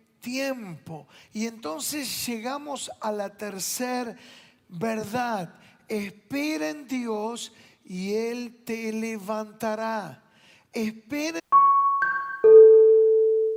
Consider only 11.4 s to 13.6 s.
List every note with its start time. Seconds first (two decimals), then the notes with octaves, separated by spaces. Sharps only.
11.52 C#6
12.02 G6
12.44 A4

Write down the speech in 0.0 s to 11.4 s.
tiempo. Y entonces llegamos a la tercera verdad. Espera en Dios y Él te levantará. Espera